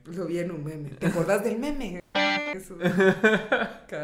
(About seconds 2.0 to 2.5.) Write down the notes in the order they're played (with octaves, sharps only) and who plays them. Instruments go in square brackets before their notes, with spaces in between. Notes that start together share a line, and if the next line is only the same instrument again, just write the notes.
[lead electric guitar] G3 [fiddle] D4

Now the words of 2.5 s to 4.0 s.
Eso.